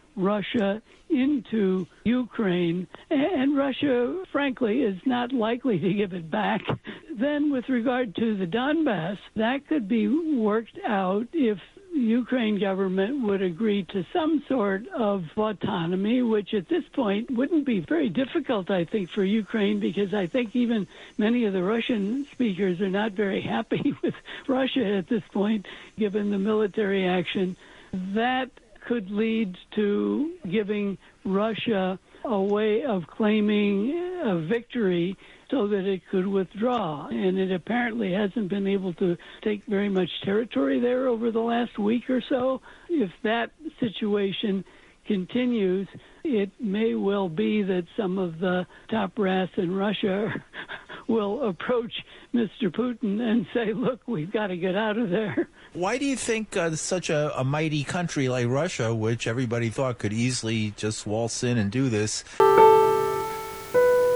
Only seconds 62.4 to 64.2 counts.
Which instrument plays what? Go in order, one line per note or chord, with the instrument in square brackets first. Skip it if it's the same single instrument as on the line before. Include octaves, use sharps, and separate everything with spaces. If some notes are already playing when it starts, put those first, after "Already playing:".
Already playing: [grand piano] G4 A4
A4
B4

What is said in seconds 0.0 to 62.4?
Russia into Ukraine, and Russia, frankly, is not likely to give it back. Then, with regard to the Donbass, that could be worked out if Ukraine government would agree to some sort of autonomy, which at this point wouldn't be very difficult, I think, for Ukraine, because I think even many of the Russian speakers are not very happy with Russia at this point, given the military action. That could lead to giving Russia a way of claiming a victory so that it could withdraw. And it apparently hasn't been able to take very much territory there over the last week or so. If that situation continues, it may well be that some of the top brass in Russia will approach Mr. Putin and say, look, we've got to get out of there. Why do you think uh, such a, a, mighty country like Russia, which everybody thought could easily just waltz in and do this,